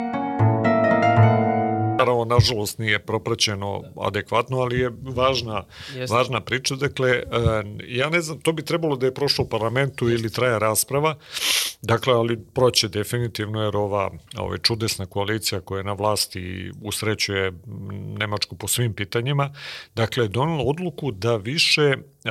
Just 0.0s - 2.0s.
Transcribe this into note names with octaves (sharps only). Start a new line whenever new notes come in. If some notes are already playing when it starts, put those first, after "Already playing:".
Already playing: A#3 F#5
C#4
A2
A#3 E5
D#5
A#3
F5
A2
F#5